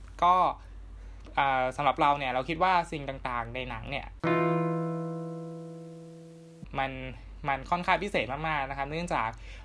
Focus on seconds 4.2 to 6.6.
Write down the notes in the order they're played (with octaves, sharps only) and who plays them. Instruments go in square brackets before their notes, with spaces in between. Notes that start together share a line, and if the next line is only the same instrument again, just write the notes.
[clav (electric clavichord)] E3 D#4 F4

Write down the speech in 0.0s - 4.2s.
ก็สำหรับเราเนี่ยเราคิดว่าสิ่งต่างๆ ในหนังเนี่ย